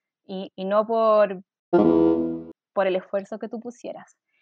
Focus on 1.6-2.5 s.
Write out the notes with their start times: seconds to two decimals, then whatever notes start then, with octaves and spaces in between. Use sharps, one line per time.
1.73 F3
1.78 G#2
1.83 E2